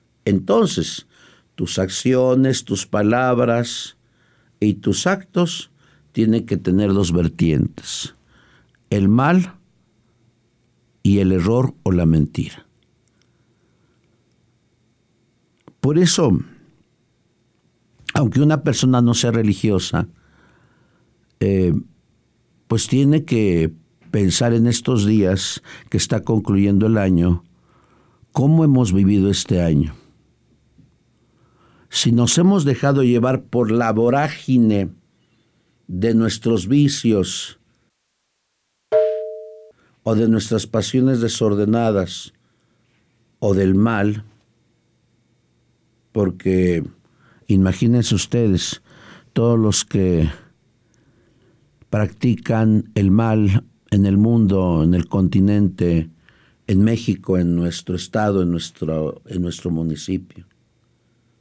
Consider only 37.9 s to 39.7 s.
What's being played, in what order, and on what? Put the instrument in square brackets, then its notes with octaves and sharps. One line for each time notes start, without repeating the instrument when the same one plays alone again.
[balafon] A4 D#5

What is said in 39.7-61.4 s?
o de nuestras pasiones desordenadas o del mal, porque imagínense ustedes, todos los que practican el mal en el mundo, en el continente, en México, en nuestro estado, en nuestro, en nuestro municipio.